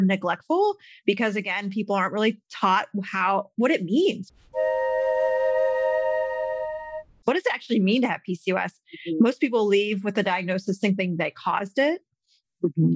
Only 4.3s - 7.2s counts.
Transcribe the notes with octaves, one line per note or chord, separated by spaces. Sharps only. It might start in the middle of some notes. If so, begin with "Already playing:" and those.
C5 D#5 A#5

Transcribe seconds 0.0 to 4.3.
neglectful because again, people aren't really taught how what it means.